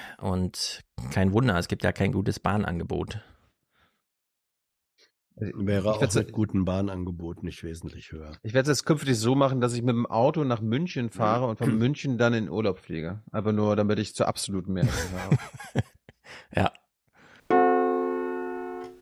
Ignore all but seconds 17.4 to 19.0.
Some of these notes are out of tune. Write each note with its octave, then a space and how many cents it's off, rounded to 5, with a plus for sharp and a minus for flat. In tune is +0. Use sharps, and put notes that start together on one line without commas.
C4 +0 F#4 -35 A4 +0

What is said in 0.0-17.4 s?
und kein Wunder, es gibt ja kein gutes Bahnangebot. Wäre Ich auch mit guten Bahnangeboten nicht wesentlich höher. Ich werde es jetzt künftig so machen, dass ich mit dem Auto nach München fahre und von München dann in Urlaub fliege. Aber nur, damit ich zur absoluten Mehrheit habe. Ja.